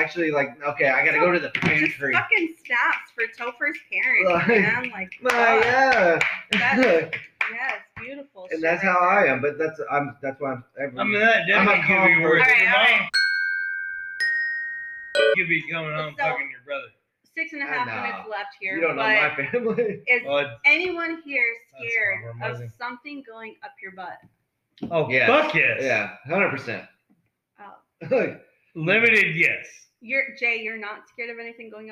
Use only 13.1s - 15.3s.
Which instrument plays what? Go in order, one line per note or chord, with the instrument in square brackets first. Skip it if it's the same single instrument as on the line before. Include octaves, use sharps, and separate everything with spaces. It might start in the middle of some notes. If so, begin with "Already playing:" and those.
[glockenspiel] F#6 G6 C#7
A#6
[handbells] A4 C#5 D5 [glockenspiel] F#6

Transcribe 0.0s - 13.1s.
actually like, okay, I gotta go to the Just pantry. fucking snaps for Topher's parents, Like- man. Like, Nah, fuck. yeah. That's- yes, beautiful. and that's right how I am. But that's I'm that's why I'm. Every, I mean, that I'm a definitely could be worse. person. Your All right, all mom right.